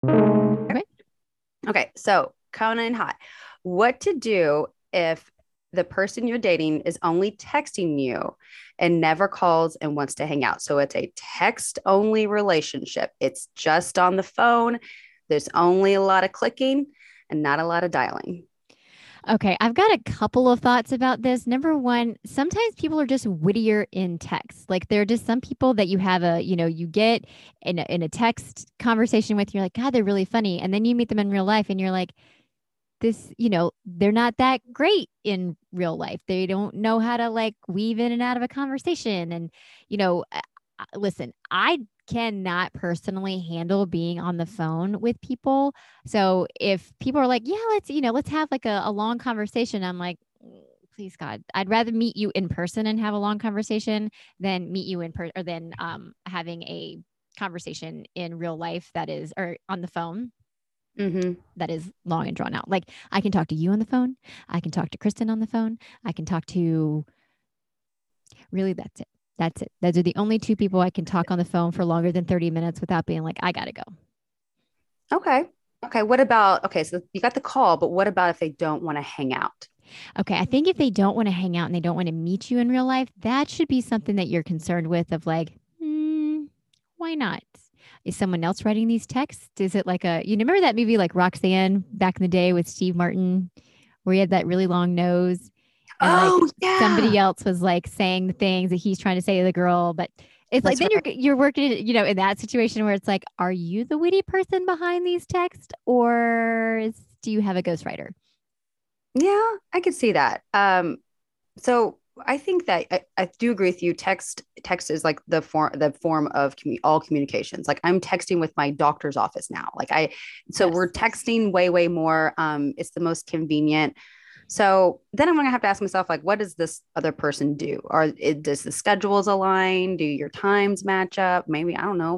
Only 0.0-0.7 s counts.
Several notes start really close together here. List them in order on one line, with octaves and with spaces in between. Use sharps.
C3 D#4 A3 G#3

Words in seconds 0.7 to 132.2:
okay. Okay. So, Conan hot. What to do if the person you're dating is only texting you and never calls and wants to hang out. So it's a text only relationship. It's just on the phone. There's only a lot of clicking and not a lot of dialing. Okay, I've got a couple of thoughts about this. Number one, sometimes people are just wittier in text. Like there are just some people that you have a, you know, you get in a, in a text conversation with, you're like, God, they're really funny. And then you meet them in real life and you're like, this, you know, they're not that great in real life. They don't know how to like weave in and out of a conversation. And, you know, uh, uh, listen, I cannot personally handle being on the phone with people. So if people are like, yeah, let's, you know, let's have like a, a long conversation, I'm like, mm, please God, I'd rather meet you in person and have a long conversation than meet you in person or than um, having a conversation in real life that is, or on the phone. Mm-hmm. That is long and drawn out. Like I can talk to you on the phone. I can talk to Kristen on the phone. I can talk to Really, that's it. That's it. Those are the only two people I can talk on the phone for longer than 30 minutes without being like, I got to go. Okay. Okay. What about, okay, so you got the call, but what about if they don't want to hang out? Okay. I think if they don't want to hang out and they don't want to meet you in real life, that should be something that you're concerned with of like, hmm, why not? Is someone else writing these texts? Is it like a, you remember that movie like Roxanne back in the day with Steve Martin, where he had that really long nose? Oh, like yeah. somebody else was like saying the things that he's trying to say to the girl, but it's That's like then right. you're you're working, you know, in that situation where it's like, are you the witty person behind these texts, or is, do you have a ghostwriter? Yeah, I could see that. Um, so I think that I, I, do agree with you. Text text is like the form the form of commu- all communications. Like I'm texting with my doctor's office now. Like I, so yes. we're texting way way more. Um, it's the most convenient. So then I'm gonna have to ask myself, like, what does this other person do? Or it, does the schedules align? Do your times match up? Maybe I don't know.